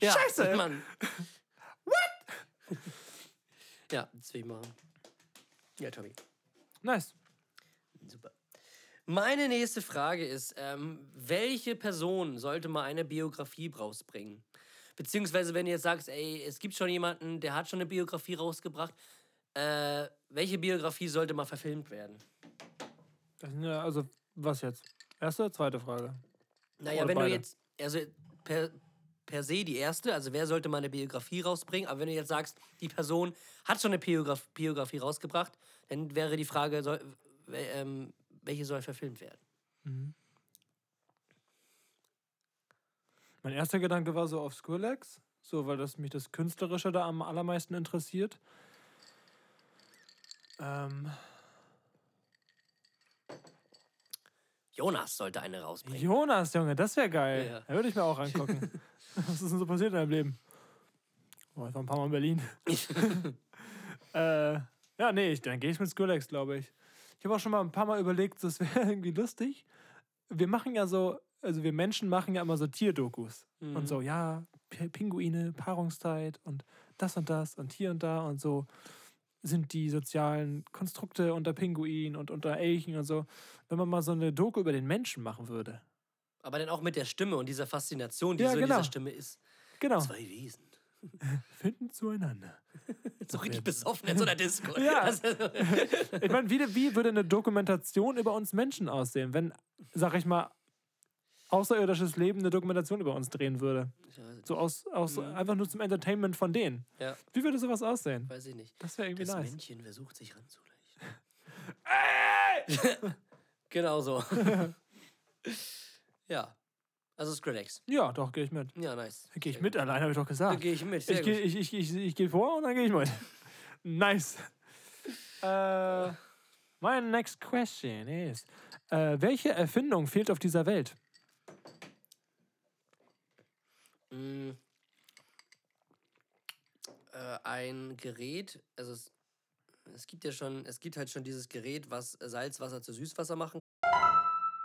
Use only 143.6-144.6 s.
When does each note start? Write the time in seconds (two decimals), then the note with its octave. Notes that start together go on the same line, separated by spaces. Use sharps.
143.83 F5
143.93 B5
144.02 E6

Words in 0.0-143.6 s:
Ja, Scheiße! Mann. What? ja, will ich machen. Ja, Tommy. Nice. Super. Meine nächste Frage ist, ähm, welche Person sollte mal eine Biografie rausbringen? Beziehungsweise, wenn du jetzt sagst, ey, es gibt schon jemanden, der hat schon eine Biografie rausgebracht, äh, welche Biografie sollte mal verfilmt werden? Ja, also, was jetzt? Erste oder zweite Frage? Naja, Oder wenn beide? du jetzt, also per, per se die erste, also wer sollte mal eine Biografie rausbringen, aber wenn du jetzt sagst, die Person hat schon eine Biograf Biografie rausgebracht, dann wäre die Frage, soll, ähm, welche soll verfilmt werden? Mein erster Gedanke war so auf Skrillex, so weil das mich das Künstlerische da am allermeisten interessiert. Ähm, Jonas sollte eine rausbringen. Jonas, Junge, das wäre geil. Ja. Da würde ich mir auch angucken. Was ist denn so passiert in deinem Leben? Oh, ich war ein paar Mal in Berlin. äh, ja, nee, ich, dann gehe ich mit Skrillex, glaube ich. Ich habe auch schon mal ein paar Mal überlegt, das wäre irgendwie lustig. Wir machen ja so, also wir Menschen machen ja immer so Tierdokus. Und so, ja, Pinguine, Paarungszeit und das und das und hier und da und so sind die sozialen Konstrukte unter Pinguinen und unter Elchen und so. Wenn man mal so eine Doku über den Menschen machen würde. Aber dann auch mit der Stimme und dieser Faszination, die Ja, so in genau. dieser Stimme ist. Genau. Zwei Wesen. Finden zueinander. So richtig besoffen in so einer Disco. Ja. Ist- Ich meine, wie, wie würde eine Dokumentation über uns Menschen aussehen, wenn, sag ich mal, außerirdisches Leben eine Dokumentation über uns drehen würde? So aus, aus einfach nur zum Entertainment von denen. ja, Wie würde sowas aussehen? weiß ich nicht. Das wäre irgendwie Das nice. Männchen versucht sich ranzuleichen. genau so. ja. Also Skrillex. Ja, doch, gehe ich mit. Ja, nice. Gehe ich mit allein, habe ich doch gesagt. Da gehe ich mit. Sehr Ich gehe ich, ich, ich, ich geh vor und dann gehe ich mit. nice. Äh, my next question is: äh, Welche Erfindung fehlt auf dieser Welt? Mm. Äh, ein Gerät, also es, es gibt ja schon, es gibt halt schon dieses Gerät, was Salzwasser zu Süßwasser machen